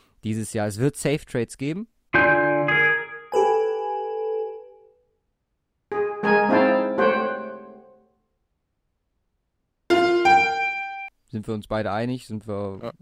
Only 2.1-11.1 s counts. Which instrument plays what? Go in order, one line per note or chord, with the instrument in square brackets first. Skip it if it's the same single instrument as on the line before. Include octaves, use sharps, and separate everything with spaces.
[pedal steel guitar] D3 F4 D5 G#5 G6
G#4 A#4
[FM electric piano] G4 A4 B4 G#5
[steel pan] G#4
G#3 G#4 A#4 G#5
C4 D#4 E4 F5 G5 A5
A3 G4 C5 C#5 F#5 G5
[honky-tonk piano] F4
G5